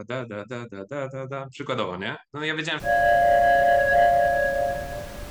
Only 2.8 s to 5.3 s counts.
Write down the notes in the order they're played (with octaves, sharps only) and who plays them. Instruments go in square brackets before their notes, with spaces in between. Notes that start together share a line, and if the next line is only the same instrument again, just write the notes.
[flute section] C#5 D5 F5 G#6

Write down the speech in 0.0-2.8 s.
da da da da da da da przykładowo, nie? No ja wiedziałem,